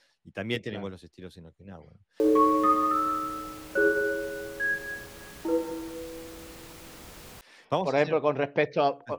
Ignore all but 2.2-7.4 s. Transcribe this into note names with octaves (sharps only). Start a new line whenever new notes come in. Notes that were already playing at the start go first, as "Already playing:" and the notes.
Already playing: D#4 A4 C#5
C#6
D#6
E6
E4 G#4 C#5 F#6
G#6
E4 B4